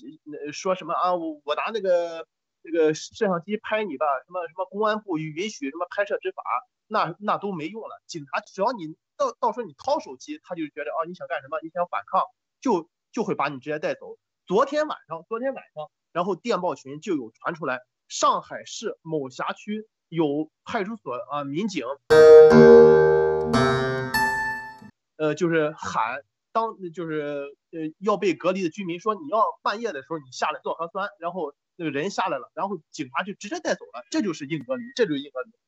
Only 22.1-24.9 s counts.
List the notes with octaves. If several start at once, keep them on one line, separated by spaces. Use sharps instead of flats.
D#3
D#2
C3
A5